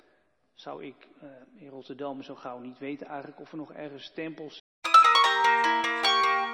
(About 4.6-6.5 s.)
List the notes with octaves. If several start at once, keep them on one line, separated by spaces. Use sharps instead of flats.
E4 D#6
E6
A#3 D#6
C#6
G4 A#5
A#3
E4
A#3
G4 C#6
A#3